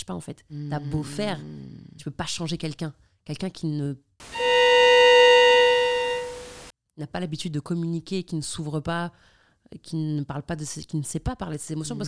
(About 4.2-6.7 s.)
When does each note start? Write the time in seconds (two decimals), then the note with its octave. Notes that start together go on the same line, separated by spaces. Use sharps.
4.38 B4 A#5